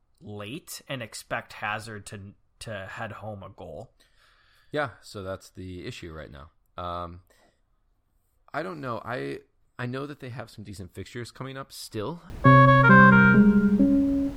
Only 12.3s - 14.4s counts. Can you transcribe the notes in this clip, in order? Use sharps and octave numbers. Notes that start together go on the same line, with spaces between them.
C3 C#5
C#5
A#4
G3 C5
A#4
G#3
C#4